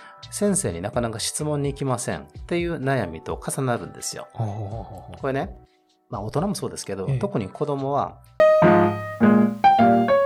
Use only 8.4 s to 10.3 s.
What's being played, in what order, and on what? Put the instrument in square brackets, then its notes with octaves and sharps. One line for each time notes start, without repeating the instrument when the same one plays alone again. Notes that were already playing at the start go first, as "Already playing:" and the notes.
Already playing: [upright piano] D#5
G#2 F3 G#3
A#2 G#3
G5
A#2 G3 F5
C#5